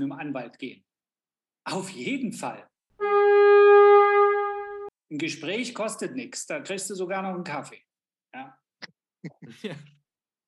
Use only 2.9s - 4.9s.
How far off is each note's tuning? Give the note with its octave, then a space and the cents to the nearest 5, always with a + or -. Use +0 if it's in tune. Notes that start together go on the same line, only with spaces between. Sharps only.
G#4 -30